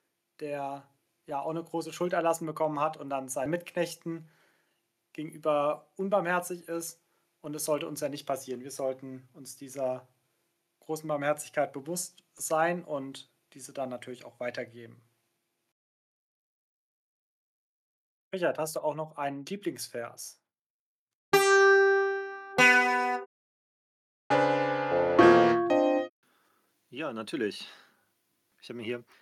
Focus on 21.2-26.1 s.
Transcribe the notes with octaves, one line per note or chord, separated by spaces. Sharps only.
G4
B3
C#3 D4 B4 C5 G#5
F2
B2 E3 A#3 F4 C#6 G6 G#6
C4 D4 D#5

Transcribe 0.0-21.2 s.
der ja auch eine große Schuld erlassen bekommen hat und dann seinen Mitknechten gegenüber unbarmherzig ist. Und es sollte uns ja nicht passieren. Wir sollten uns dieser großen Barmherzigkeit bewusst sein und diese dann natürlich auch weitergeben. Richard, hast du auch noch einen Lieblingsvers?